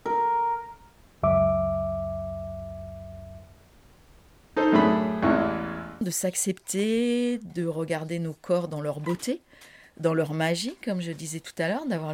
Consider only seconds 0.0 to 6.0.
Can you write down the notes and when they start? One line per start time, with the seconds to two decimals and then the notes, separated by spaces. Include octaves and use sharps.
0.06 A#4
1.23 C#2 F#2 E5 D6
4.56 D#4 A4 C5
4.72 F#2 A2 A3 D4 G#4 B5
5.22 A1 E2 E3 G#3 E4 C#6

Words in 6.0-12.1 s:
de s'accepter, de regarder nos corps dans leur beauté, dans leur magie, comme je disais tout à l'heure, d'avoir